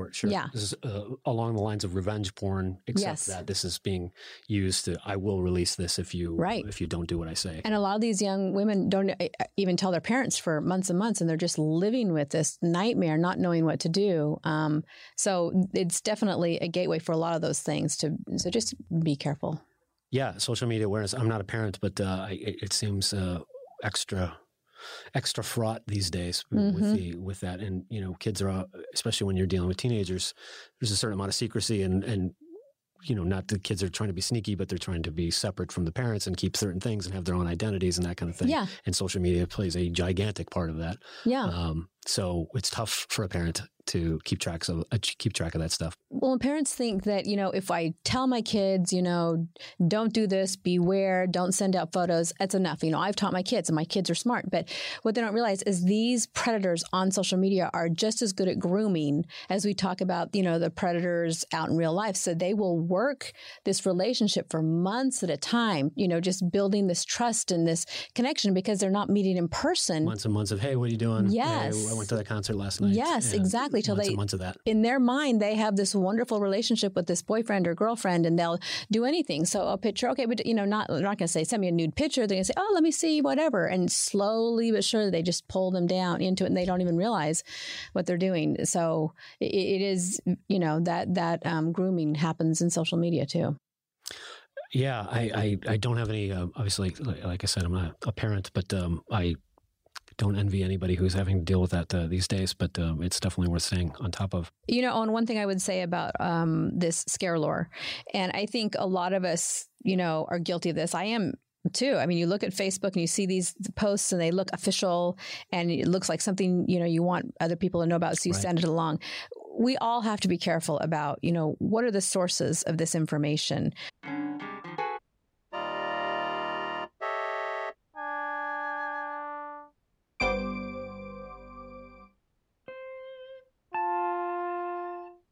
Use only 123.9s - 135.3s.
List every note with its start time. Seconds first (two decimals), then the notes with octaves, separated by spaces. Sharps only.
124.03 G2 D3 C#4
124.40 C3 G3 G#3
124.64 D#3 F3
124.78 F#4 G#4 A4 B4 G#5
125.53 D#2 G3 F4 D5 D#5 A#5
127.01 G4 A4 C#5 D#5 E5
127.97 D4 G#5
130.20 G1 G3 B3 C5 D6 D7
132.68 C5
133.74 F4 A5